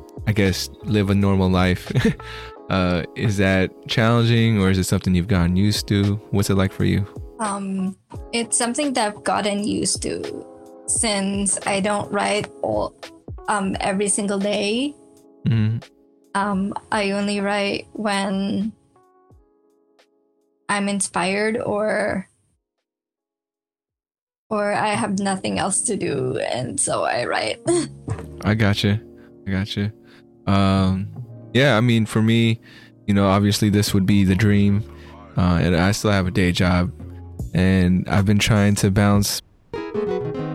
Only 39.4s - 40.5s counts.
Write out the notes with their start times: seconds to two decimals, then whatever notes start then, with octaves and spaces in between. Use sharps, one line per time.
39.74 E4 G#4 A#4
39.94 G#3 A3 B3 G#4
40.07 F#3 F#4 B4
40.21 B2 D#3
40.35 D#3 B3 C4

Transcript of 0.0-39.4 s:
i guess live a normal life uh is that challenging or is it something you've gotten used to what's it like for you um, it's something that I've gotten used to since I don't write all um, every single day. Mm-hmm. Um, I only write when I'm inspired or or I have nothing else to do, and so I write. I gotcha. I gotcha. Um, yeah, I mean, for me, you know, obviously this would be the dream, uh, and I still have a day job. And I've been trying to balance